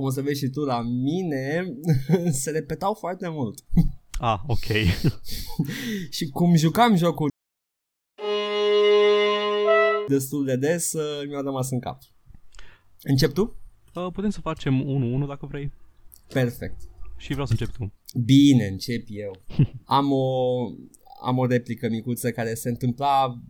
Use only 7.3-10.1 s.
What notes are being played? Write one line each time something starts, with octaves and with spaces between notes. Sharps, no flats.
G#3 G#4
E5